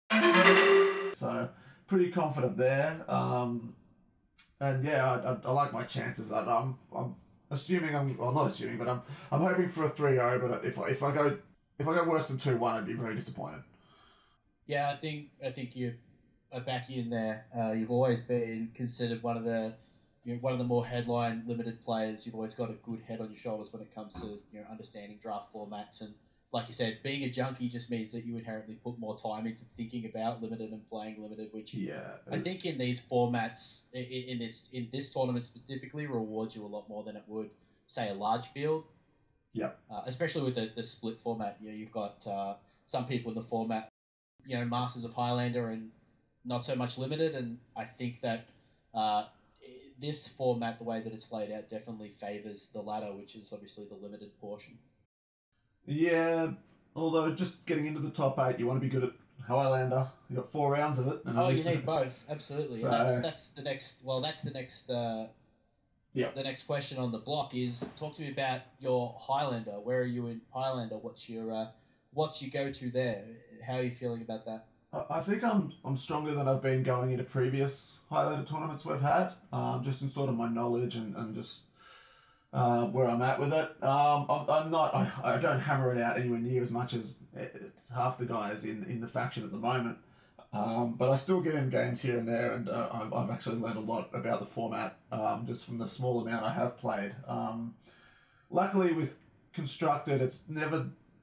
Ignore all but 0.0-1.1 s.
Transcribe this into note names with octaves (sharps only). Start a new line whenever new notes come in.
A3
F4
F#3
G4
G4